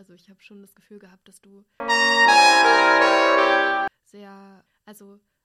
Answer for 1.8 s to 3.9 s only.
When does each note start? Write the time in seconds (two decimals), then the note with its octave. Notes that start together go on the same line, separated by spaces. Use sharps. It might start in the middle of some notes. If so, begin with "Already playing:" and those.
Already playing: A#3 C#4
1.89 A#5
2.26 G3 C4 E4 G#5
2.62 A#4
2.99 C#5
3.36 G4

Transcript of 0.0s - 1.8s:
Also ich habe schon das Gefühl gehabt, dass du